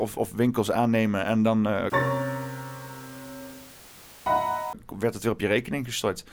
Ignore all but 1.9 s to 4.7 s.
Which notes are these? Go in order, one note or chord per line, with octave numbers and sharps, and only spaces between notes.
C3 C#4 A#4 C#6 A6
D#5 E5 F#5 A#5 B5